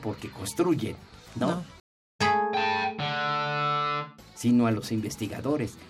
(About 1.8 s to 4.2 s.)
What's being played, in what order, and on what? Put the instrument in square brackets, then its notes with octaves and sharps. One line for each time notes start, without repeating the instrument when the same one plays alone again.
[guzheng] A3 G#4 B5
[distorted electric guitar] G5 A5
D3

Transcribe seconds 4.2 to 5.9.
sino a los investigadores.